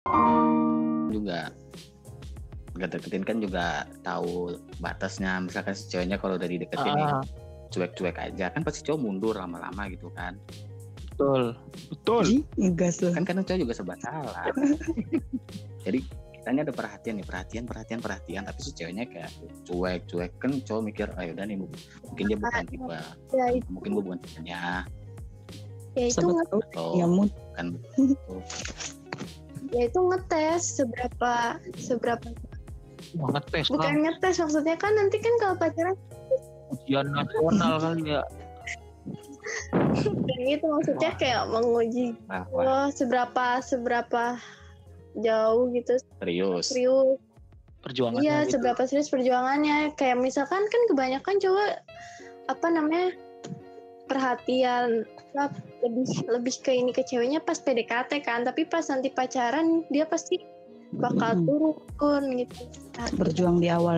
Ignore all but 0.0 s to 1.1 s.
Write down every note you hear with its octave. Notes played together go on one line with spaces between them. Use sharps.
C6
D#3 A#3 A#5 D6